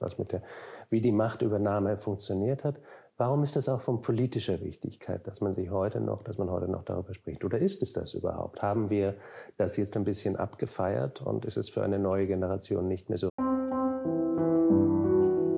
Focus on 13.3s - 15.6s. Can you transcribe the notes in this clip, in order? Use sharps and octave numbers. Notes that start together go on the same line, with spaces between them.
C4
C4
E3
E3
G2
F#4
E3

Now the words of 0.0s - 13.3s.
was mit der, wie die Machtübernahme funktioniert hat. Warum ist das auch von politischer Wichtigkeit, dass man sich heute noch, dass man heute noch darüber spricht? Oder ist es das überhaupt? Haben wir das jetzt ein bisschen abgefeiert und ist es für eine neue Generation nicht mehr so